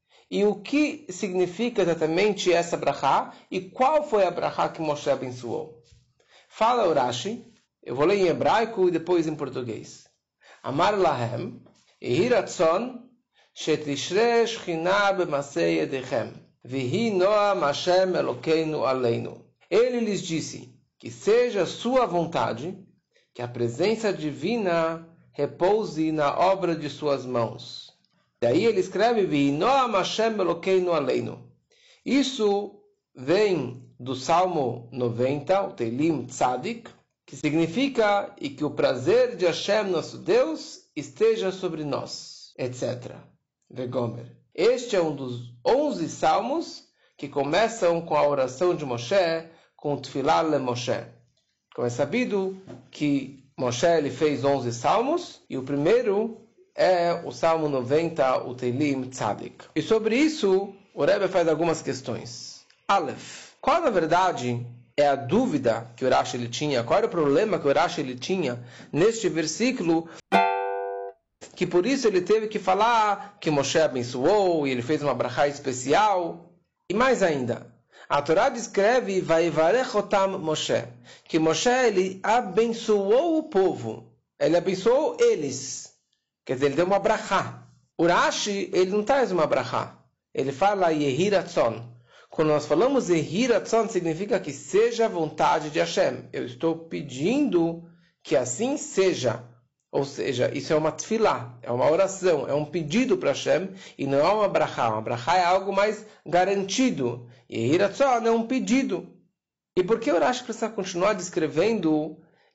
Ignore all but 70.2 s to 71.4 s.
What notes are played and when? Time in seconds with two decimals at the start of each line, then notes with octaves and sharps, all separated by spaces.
70.32 G4 B4 F5 A5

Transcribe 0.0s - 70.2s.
E o que significa exatamente essa brachá? E qual foi a brachá que Moshe abençoou? Fala Urashi, eu vou ler em hebraico e depois em português. Amar lahem, ihiratzon, shetishre shchina b'masei yedechem, vihi noam Hashem Elokeinu aleinu. Ele lhes disse, que seja sua vontade, que a presença divina repouse na obra de suas mãos Daí ele escreve Isso vem do Salmo 90, o Teilim Tzadik, que significa e que o prazer de Hashem, nosso Deus, esteja sobre nós, etc. Vegomer. Este é um dos 11 salmos que começam com a oração de Moshe, com o Tfilah le Moshe. Como é sabido que Moshe ele fez 11 salmos, e o primeiro é o Salmo 90, o Teilim Tzadik. E sobre isso, o Rebbe faz algumas questões. Aleph. Qual, na verdade, é a dúvida que o Rashi ele tinha? Qual era o problema que o Rashi ele tinha neste versículo?